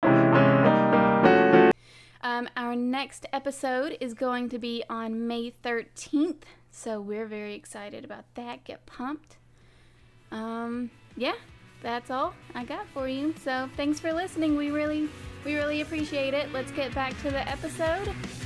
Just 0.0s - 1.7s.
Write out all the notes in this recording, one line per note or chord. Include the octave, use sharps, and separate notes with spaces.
C3 E3 G#3 C#4 E4
C3 E3 G#3 C#4 E4
G3 A#3 D#4
G3 A#3 D#4
F3 A3 C#4 F#4
F3 A3 C#4 F#4